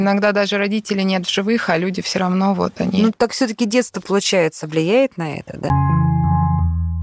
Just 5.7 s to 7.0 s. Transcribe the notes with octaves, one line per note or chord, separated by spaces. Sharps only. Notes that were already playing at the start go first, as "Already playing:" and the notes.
Already playing: F2 C#3 G#5 C6
E3
F2
E2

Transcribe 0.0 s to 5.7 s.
иногда даже родителей нет в живых, а люди все равно вот они. Ну так все-таки детство, получается, влияет на это, да?